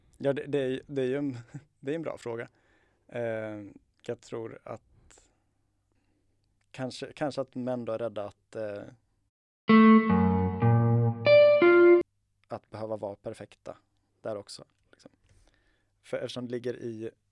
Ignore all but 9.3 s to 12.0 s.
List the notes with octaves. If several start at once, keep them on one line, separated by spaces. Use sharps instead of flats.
A3
F#2
A#2
D5
F4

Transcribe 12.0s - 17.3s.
att behöva vara perfekta där också. Liksom. För eftersom det ligger i